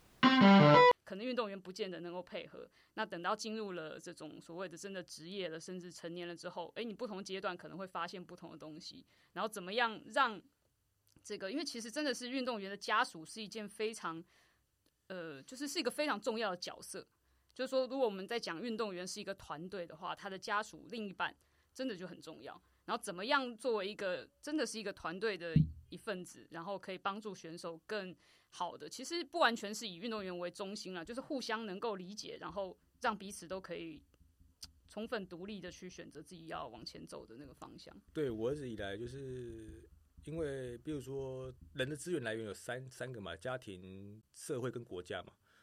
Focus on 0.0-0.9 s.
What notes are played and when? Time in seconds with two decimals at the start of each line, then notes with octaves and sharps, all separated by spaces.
0.24 C4
0.42 G3
0.59 D3
0.74 B4